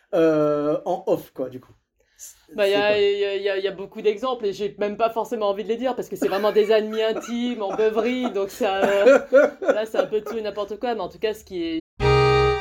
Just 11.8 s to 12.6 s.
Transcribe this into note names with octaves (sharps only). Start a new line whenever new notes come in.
C2 D#3 G4 G#4 A#5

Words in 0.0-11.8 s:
en off, quoi, du coup? Bah, Il y, a, quoi? il y a- il y a- il y a beaucoup d'exemples et j'ai même pas forcément envie de les dire parce que c'est vraiment des amis intimes en beuverie donc ça, euh, là c'est un peu tout et n'importe quoi mais en tout cas ce qui est